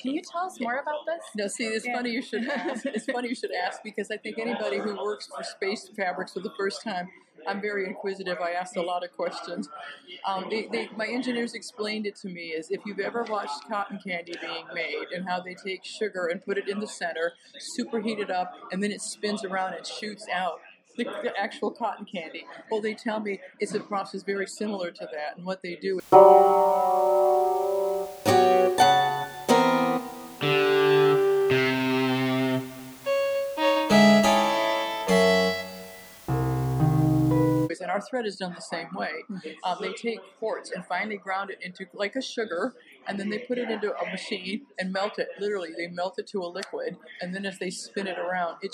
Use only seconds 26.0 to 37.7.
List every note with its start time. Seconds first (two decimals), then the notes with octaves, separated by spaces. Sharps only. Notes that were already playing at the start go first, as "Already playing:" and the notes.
26.12 F#3 G3
28.26 F#3 B3 F#4 G4 C#5
28.78 C#3 F#5 A5
29.49 E3 B3 C4 A#4
30.43 D3 G4
31.51 C3
33.05 C#5
33.58 D#4 C#5
33.90 G#2 D3 G#3 E5
34.24 C#4 D#4 E4 G4 A4
35.08 F#2 E5 C6
36.28 C2
36.79 D#3
37.31 B4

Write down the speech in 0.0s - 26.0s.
Can you tell us more about this? No, see, it's Yeah. funny you should ask. It's funny you should ask because I think anybody who works for space fabrics for the first time, I'm very inquisitive. I asked a lot of questions. Um, they, they, my engineers explained it to me as if you've ever watched cotton candy being made and how they take sugar and put it in the center, superheat it up, and then it spins around and shoots out. The, the actual cotton candy. Well, they tell me it's a process very similar to that, and what they do